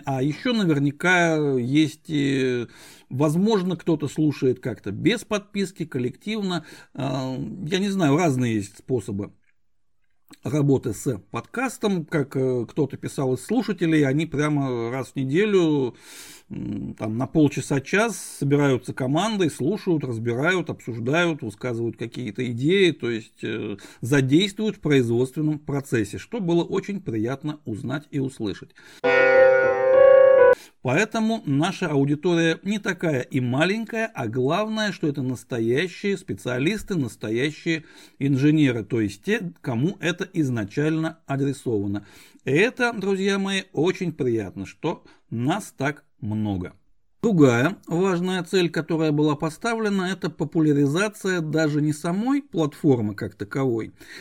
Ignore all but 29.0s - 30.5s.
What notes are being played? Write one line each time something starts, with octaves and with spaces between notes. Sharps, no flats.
C3 B4
C5
C5
C#5
B4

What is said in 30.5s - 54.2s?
Поэтому наша аудитория не такая и маленькая, а главное, что это настоящие специалисты, настоящие инженеры, то есть те, кому это изначально адресовано. И это, друзья мои, очень приятно, что нас так много. Другая важная цель, которая была поставлена, это популяризация даже не самой платформы как таковой,